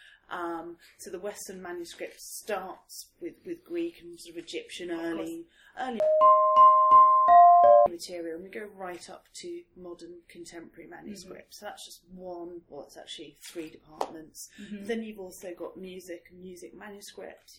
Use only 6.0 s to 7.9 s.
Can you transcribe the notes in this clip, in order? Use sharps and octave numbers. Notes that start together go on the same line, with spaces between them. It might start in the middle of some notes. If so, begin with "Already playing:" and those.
Already playing: D#5
C6
C6
C6
F5
D5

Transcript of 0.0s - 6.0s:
Um, so the Western manuscript starts with, with Greek and sort of Egyptian early early